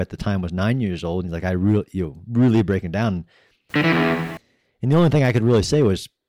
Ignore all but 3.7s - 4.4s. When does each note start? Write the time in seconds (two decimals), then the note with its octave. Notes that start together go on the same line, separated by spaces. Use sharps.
3.76 D3
3.84 E3
3.92 E2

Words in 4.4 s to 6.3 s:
and the only thing I could really say was,